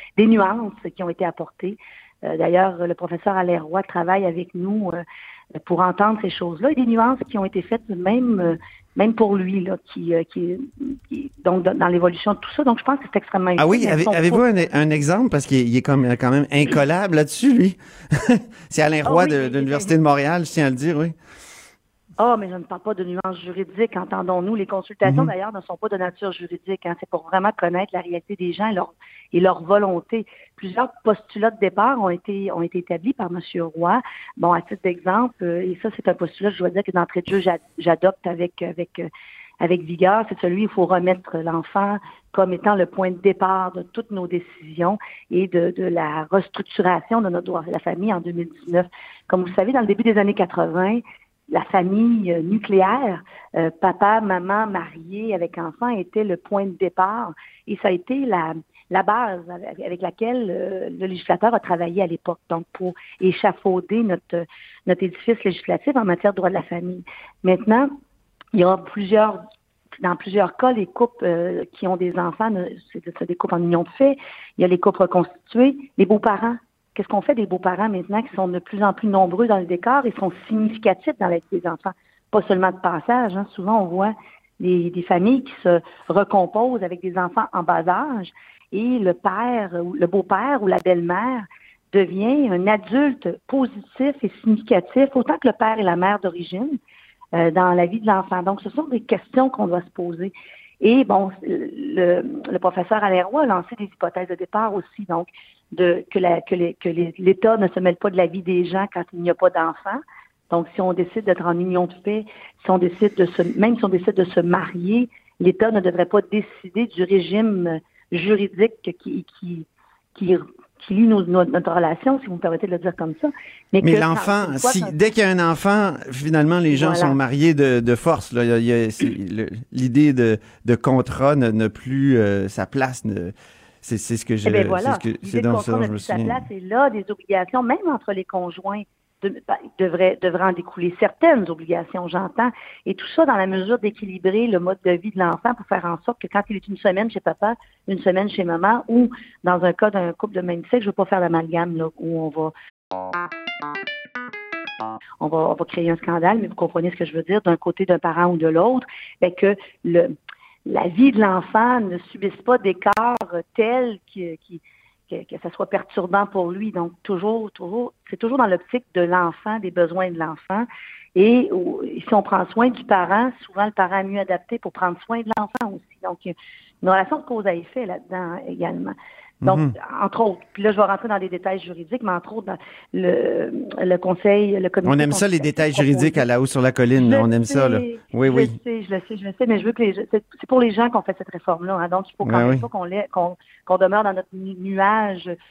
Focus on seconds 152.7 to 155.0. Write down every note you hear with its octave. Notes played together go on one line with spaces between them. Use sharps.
F#2
F3
E4
F5
D3
G4
D5
B3
G#4
E4
G#5
A2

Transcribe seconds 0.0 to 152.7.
des nuances qui ont été apportées. Euh, D'ailleurs, le professeur Alain Roy travaille avec nous euh, pour entendre ces choses-là et des nuances qui ont été faites même même pour lui là qui, euh, qui, qui- donc dans, l'évolution de tout ça donc je pense que c'est extrêmement Ah oui, avez- avez-vous un, un exemple? Parce qu'il il est comme, quand même incollable là-dessus, lui. c'est Alain Ah Roy oui, de, oui, de l'Université de Montréal, je tiens à le dire, oui. Ah, mais je ne parle pas de nuances juridiques, entendons-nous. Les consultations, Mhm. d'ailleurs, ne sont pas de nature juridique. Hein. C'est pour vraiment connaître la réalité des gens et leur, et leur volonté. Plusieurs postulats de départ ont été, ont été établis par M. Roy. Bon, à titre d'exemple, euh, et ça, c'est un postulat, je dois dire que d'entrée de jeu, j'a- j'adopte avec, avec, euh, avec vigueur, c'est celui où il faut remettre l'enfant comme étant le point de départ de toutes nos décisions et de, de la restructuration de notre droit de la famille en 2019. Comme vous le savez, dans le début des années 80, la famille euh, nucléaire, euh, papa, maman, marié avec enfant, était le point de départ et ça a été la, la base avec, laquelle euh, le législateur a travaillé à l'époque, donc pour échafauder notre, notre édifice législatif en matière de droit de la famille. Maintenant, il y a plusieurs dans plusieurs cas, les couples euh, qui ont des enfants, c'est des couples en union de fait. Il y a les couples reconstitués, les beaux-parents. Qu'est-ce qu'on fait des beaux-parents maintenant qui sont de plus en plus nombreux dans le décor et sont significatifs dans la vie des enfants? Pas seulement de passage. Hein. Souvent, on voit des, familles qui se recomposent avec des enfants en bas âge et le père, le beau-père ou la belle-mère devient un adulte positif et significatif, autant que le père et la mère d'origine euh, dans la vie de l'enfant. Donc, ce sont des questions qu'on doit se poser. Et bon, le, professeur Alain a lancé des hypothèses de départ aussi. Donc, de que la que les que l'État ne se mêle pas de la vie des gens quand il n'y a pas d'enfants. Donc, si on décide d'être en union de fait, si on décide de se, même si on décide de se marier, l'État ne devrait pas décider du régime juridique qui, qui, qui, qui lie nos, notre relation, si vous me permettez de le dire comme ça. Mais, l'enfant, si, dès qu'il y a un enfant, finalement, les gens sont mariés de, de force. L'idée de, de contrat n'a plus euh, sa place. C'est ce que je. Eh voilà. C'est dans ça je me souviens. Place est là, des obligations, même entre les conjoints de, ben, devrait, devrait en découler certaines obligations, j'entends. Et tout ça dans la mesure d'équilibrer le mode de vie de l'enfant pour faire en sorte que quand il est une semaine chez papa, une semaine chez maman, ou dans un cas d'un couple de même sexe, je ne veux pas faire l'amalgame là où on va,